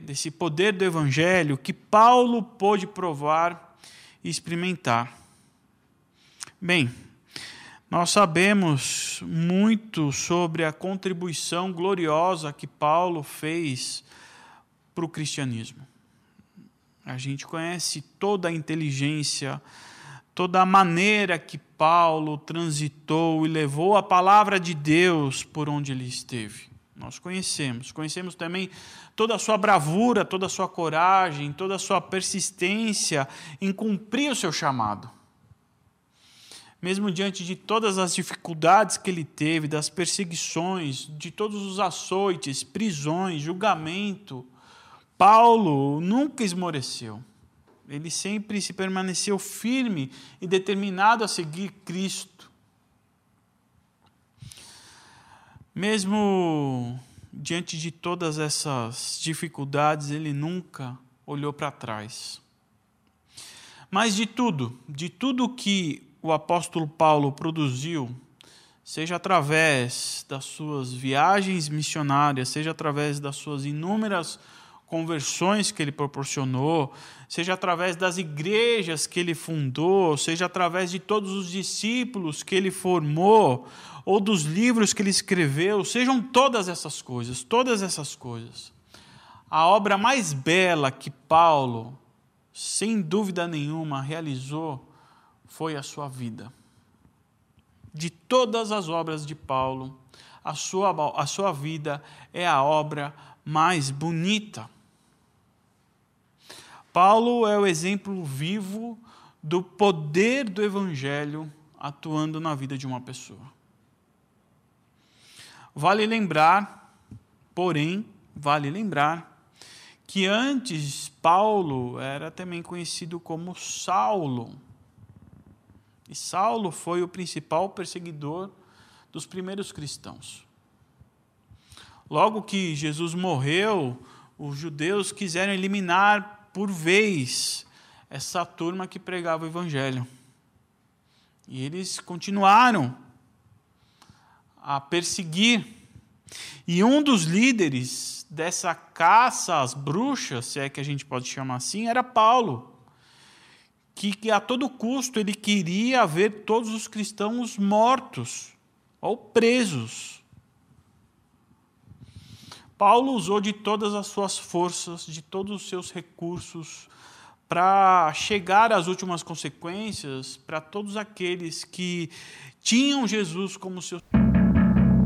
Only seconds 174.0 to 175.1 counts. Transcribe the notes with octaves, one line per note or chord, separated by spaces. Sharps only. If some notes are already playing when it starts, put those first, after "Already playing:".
C2 F#3 A3
C2 F#3 A3
C2 F#3 A3
C2 F#3 A3